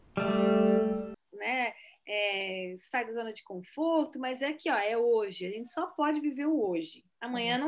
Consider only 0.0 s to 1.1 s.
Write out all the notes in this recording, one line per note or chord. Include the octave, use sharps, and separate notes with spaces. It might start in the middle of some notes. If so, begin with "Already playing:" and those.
G3 A3